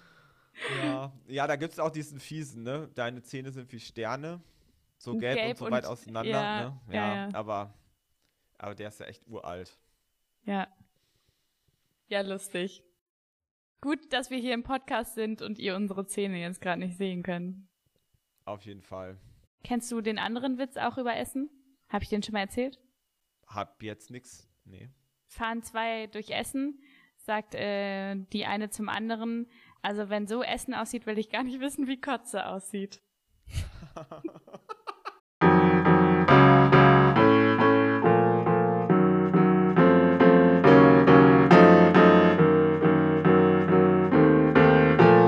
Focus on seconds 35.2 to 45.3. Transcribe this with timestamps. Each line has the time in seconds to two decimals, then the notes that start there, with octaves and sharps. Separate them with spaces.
35.41 F2 D#3 F#3
35.85 F2 D#3 F#3
36.28 C#2 C#3 F#3
36.72 C#2 C#3 F#3
37.16 A2 A3 C#4
37.58 A2 A3 C#4
38.02 A#2 F3 A3
38.46 A#2 F3 A3
38.89 F#2 D#3 F#3
39.34 F#2 D#3 F#3
39.77 F#2 F3 A3 C4
40.20 F#2 F3 A3 C4
40.64 D#2 C#3 F#3 A#3 C#4
41.07 D#2 C#3 F#3 A#3 C#4
41.51 F#2 F3 A3 D#4
41.95 F#2 F3 A3 D#4
42.38 F#2 D#3 A#3
42.81 F#2 D#3 A#3
43.25 F#2 D#3 F#3 A#3
43.68 F#2 D#3 F#3 A#3
44.11 D#2 D#3 A3 C4
44.55 D#2 D#3 A3 C4
44.99 A#2 F3 A3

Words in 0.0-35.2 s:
ja. ja, da gibt es auch diesen fiesen, ne? Deine Zähne sind wie Sterne. So gelb, gelb und so weit auseinander, ja, ne? Ja, ja, ja, Aber, aber der ist ja echt uralt. Ja. Ja, lustig. Gut, dass wir hier im Podcast sind und ihr unsere Zähne jetzt gerade nicht sehen könnt. Auf jeden Fall. Kennst du den anderen Witz auch über Essen? Hab ich den schon mal erzählt? Hab jetzt nix. Nee. Fahren zwei durch Essen, sagt äh, die eine zum anderen. Also wenn so Essen aussieht, will ich gar nicht wissen, wie Kotze aussieht.